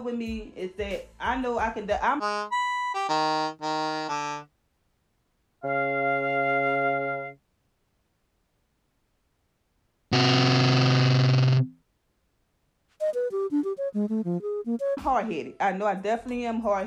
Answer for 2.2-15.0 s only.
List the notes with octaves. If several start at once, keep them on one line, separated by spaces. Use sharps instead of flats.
G#3
B5
G4
D#3
D#3
D3
C#3 F5
C3 F#4
D#5
B4
G4
D4
G4
C#5
G#3
A3
F3
G#4
A#3
C#5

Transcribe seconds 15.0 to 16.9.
hard headed. I know I definitely am hard